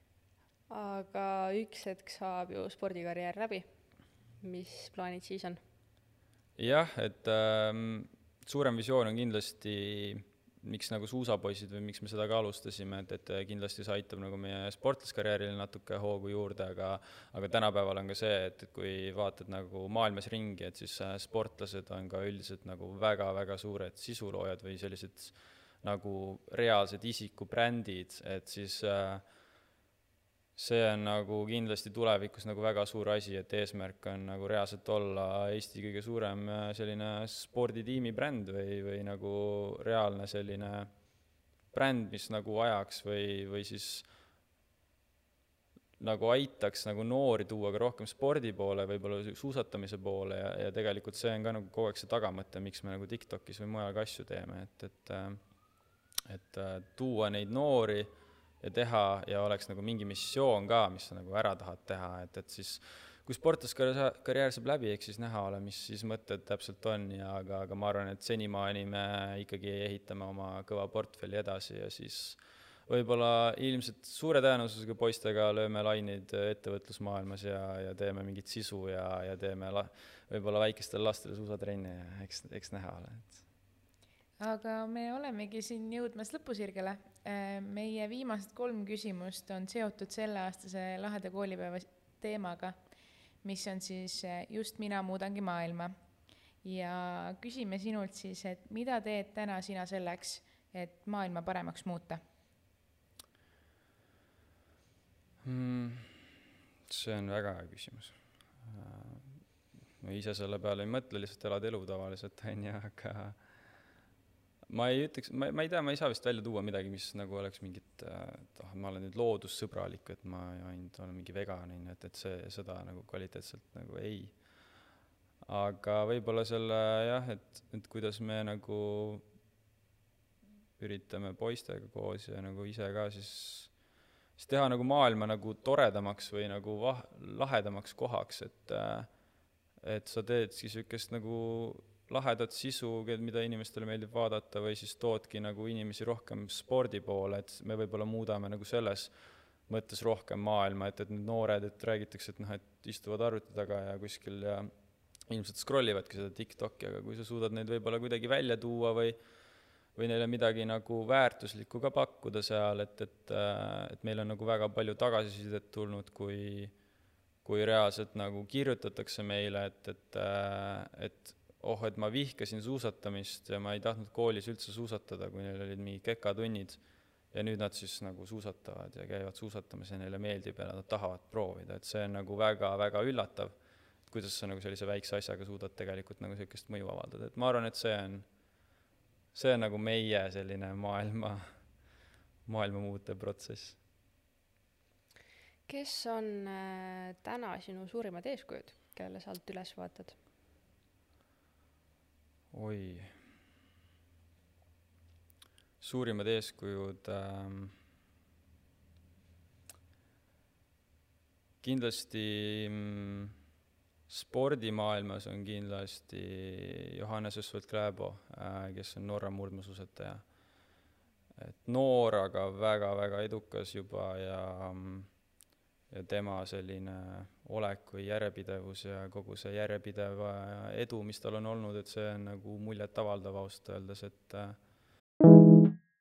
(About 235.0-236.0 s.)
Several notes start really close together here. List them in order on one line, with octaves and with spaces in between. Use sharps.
D#4 E3 G#3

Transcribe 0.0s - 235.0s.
aga üks hetk saab ju spordikarjäär läbi. mis plaanid siis on? jah, et ähm, suurem visioon on kindlasti, miks nagu suusapoisid või miks me seda ka alustasime, et, et kindlasti see aitab nagu meie sportlaskarjäärile natuke hoogu juurde, aga aga tänapäeval on ka see, et, et kui vaatad nagu maailmas ringi, et siis äh, sportlased on ka üldiselt nagu väga-väga suured sisuloojad või sellised nagu reaalsed isikubrändid, et siis äh, see on nagu kindlasti tulevikus nagu väga suur asi, et eesmärk on nagu reaalselt olla Eesti kõige suurem äh, selline sporditiimi bränd või, või nagu reaalne selline bränd, mis nagu ajaks või, või siis nagu aitaks nagu noori tuua ka rohkem spordi poole, võib-olla suusatamise poole ja, ja tegelikult see on ka nagu kogu aeg see tagamõte, miks me nagu TikTokis või mujal ka asju teeme, et, et äh, et äh, tuua neid noori ja teha ja oleks nagu mingi missioon ka, mis sa nagu ära tahad teha, et, et siis kui sportlaskarjäär saab läbi, eks siis näha ole, mis siis mõtted täpselt on ja aga, aga ma arvan, et senimaani me ikkagi ehitame oma kõva portfelli edasi ja siis võib-olla ilmselt suure tõenäosusega poistega lööme laineid ettevõtlusmaailmas ja, ja teeme mingit sisu ja, ja teeme la, võib-olla väikestele lastele suusatrenni ja eks, eks näha ole, et aga me olemegi siin jõudmas lõpusirgele. Äh, meie viimased kolm küsimust on seotud selleaastase laheda koolipäeva teemaga, mis on siis äh, Just mina muudangi maailma. ja küsime sinult siis, et mida teed täna sina selleks, et maailma paremaks muuta mm,? see on väga hea küsimus. ma ise selle peale ei mõtle, lihtsalt elad elu tavaliselt, on ju, aga ma ei ütleks, ma, ma ei tea, ma ei saa vist välja tuua midagi, mis nagu oleks mingit, et ah, ma olen nüüd loodussõbralik, et ma ainult olen mingi vegan, on ju, et, et see, seda nagu kvaliteetselt nagu ei. aga võib-olla selle jah, et, et kuidas me nagu üritame poistega koos ja nagu ise ka siis, siis teha nagu maailma nagu toredamaks või nagu vah-, lahedamaks kohaks, et et sa teedki niisugust nagu lahedat sisu, mida inimestele meeldib vaadata, või siis toodki nagu inimesi rohkem spordi poole, et me võib-olla muudame nagu selles mõttes rohkem maailma, et, et need noored, et räägitakse, et noh, et istuvad arvuti taga ja kuskil ja ilmselt scroll ivadki seda TikTok'i, aga kui sa suudad neid võib-olla kuidagi välja tuua või või neile midagi nagu väärtuslikku ka pakkuda seal, et, et, et meil on nagu väga palju tagasisidet tulnud, kui kui reaalselt nagu kirjutatakse meile, et, et, et oh, et ma vihkasin suusatamist ja ma ei tahtnud koolis üldse suusatada, kui neil olid mingid kekatunnid. ja nüüd nad siis nagu suusatavad ja käivad suusatamas ja neile meeldib ja nad tahavad proovida, et see on nagu väga-väga üllatav. kuidas sa nagu sellise väikse asjaga suudad tegelikult nagu niisugust mõju avaldada, et ma arvan, et see on, see on nagu meie selline maailma, maailma muutev protsess. kes on äh, täna sinu suurimad eeskujud, kellele sa alt üles vaatad? Oi, suurimad eeskujud ähm, kindlasti mm, spordimaailmas on kindlasti Johannes Õsvald Kläbo äh,, kes on Norra murdmaasuusataja. et noor, aga väga-väga edukas juba ja mm, ja tema selline olek või järjepidevus ja kogu see järjepidev edu, mis tal on olnud, et see on nagu muljetavaldav ausalt öeldes, et äh,